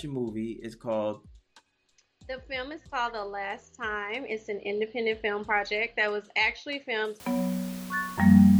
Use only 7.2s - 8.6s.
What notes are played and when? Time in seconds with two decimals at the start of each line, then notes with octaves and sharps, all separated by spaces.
7.26 F#3 B3 C#5
7.90 C#6 F#6 A6
8.18 F#2 F3 G3 A#3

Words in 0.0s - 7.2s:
your movie. It's called the film is called The Last Time. It's an independent film project that was actually filmed